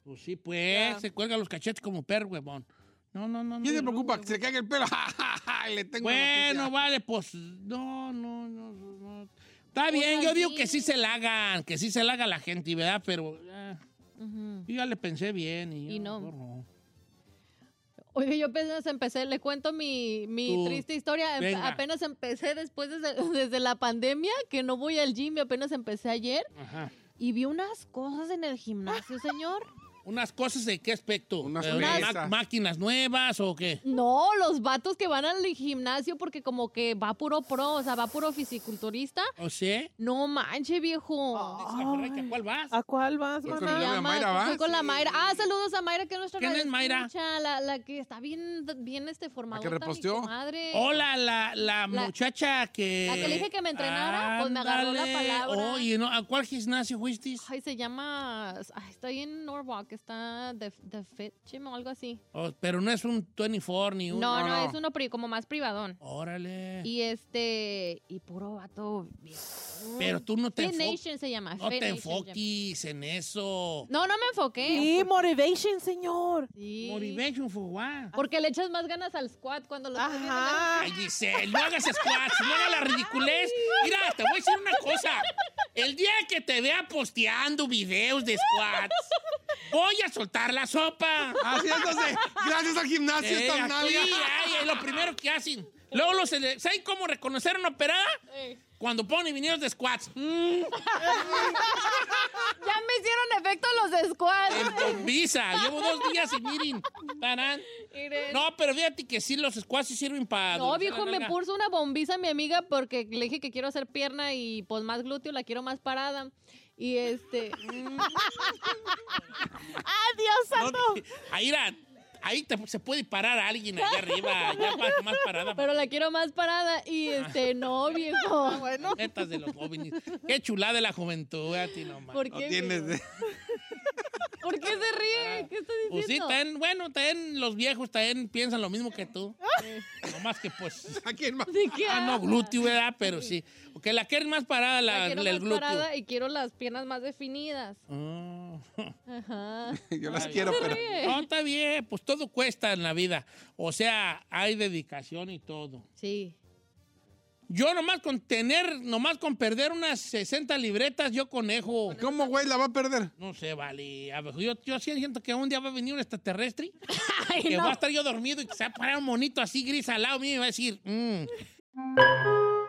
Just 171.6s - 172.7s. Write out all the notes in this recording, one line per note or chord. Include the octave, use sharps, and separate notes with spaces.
C4
C3 C5 B5 G#6
G#4